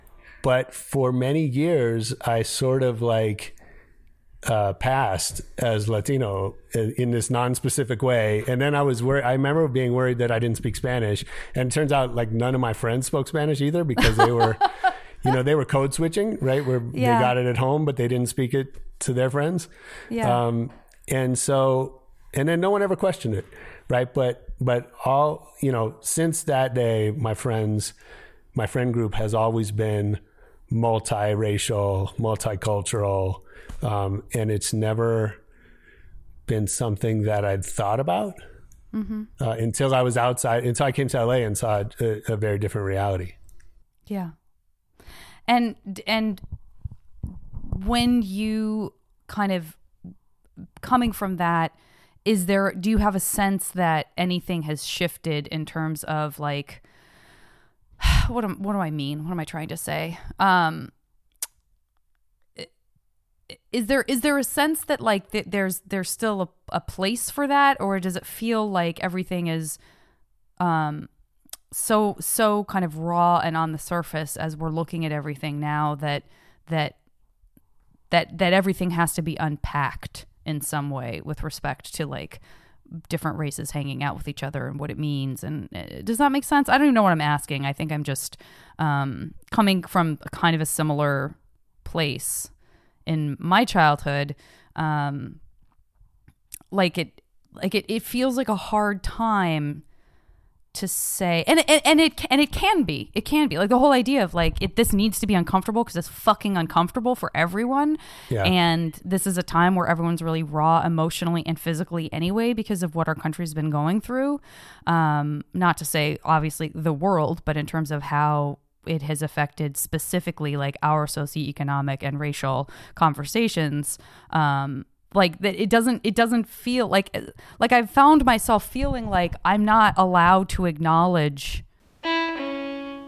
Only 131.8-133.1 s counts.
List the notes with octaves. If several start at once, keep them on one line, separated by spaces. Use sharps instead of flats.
E4
C#4